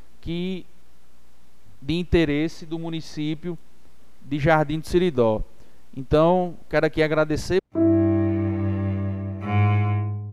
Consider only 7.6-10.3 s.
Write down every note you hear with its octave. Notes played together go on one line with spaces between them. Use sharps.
G2 E4
G#2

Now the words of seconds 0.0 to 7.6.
que de interesse do município de Jardim do Siridó. Então, quero aqui agradecer